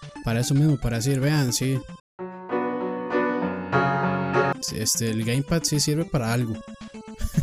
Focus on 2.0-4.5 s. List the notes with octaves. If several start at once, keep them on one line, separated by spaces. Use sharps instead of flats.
F#3
B3 D4 F#4 B4
F#3
B3 D4 F#4 B4
F#2
C#3 F#3 C#4 G#4
F#2
C#3 F#3 C#4 G#4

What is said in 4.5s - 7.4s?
este el gamepad sí sirve para algo